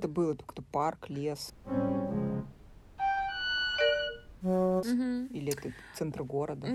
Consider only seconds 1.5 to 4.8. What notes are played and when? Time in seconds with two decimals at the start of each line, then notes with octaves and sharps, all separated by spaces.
1.67 B1 A2 G3 C4 C#4
2.05 G1 C#2 C3 F3 G#3
2.99 G5
3.32 F#6
3.78 A#4 D5
4.42 F#3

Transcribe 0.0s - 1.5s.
это было? Это какой-то парк, лес?